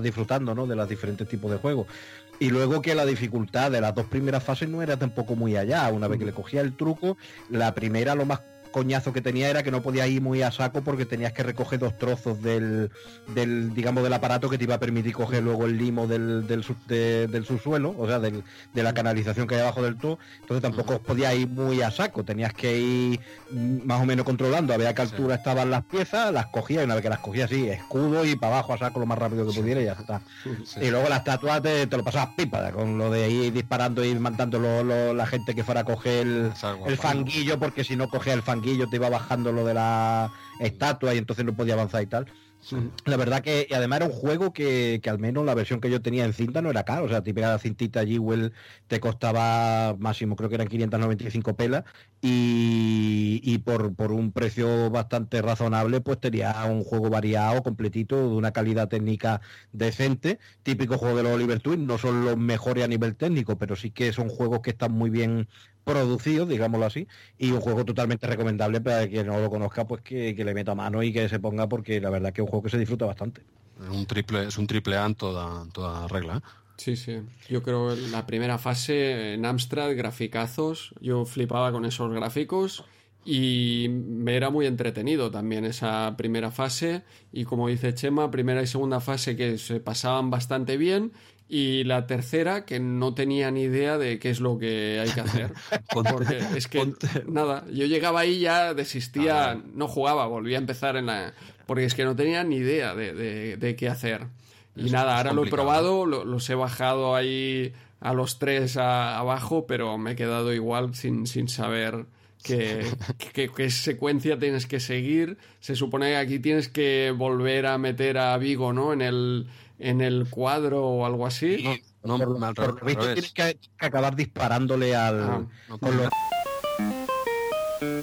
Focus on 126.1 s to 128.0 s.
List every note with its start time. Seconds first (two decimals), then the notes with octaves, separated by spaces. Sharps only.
126.12 A5
126.32 F5
126.46 C#5
126.64 D5
126.79 G#2
126.90 C4
127.09 C5
127.27 A#4
127.52 D#5
127.82 D3